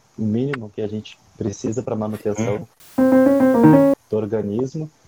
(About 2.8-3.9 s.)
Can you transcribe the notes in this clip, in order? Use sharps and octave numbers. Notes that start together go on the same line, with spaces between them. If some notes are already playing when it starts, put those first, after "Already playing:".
C4
C4
C#4
C4
A#3
D#3
C#4